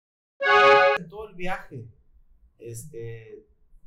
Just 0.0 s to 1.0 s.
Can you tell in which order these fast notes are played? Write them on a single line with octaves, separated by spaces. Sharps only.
C#5 F#5 G#4 G#5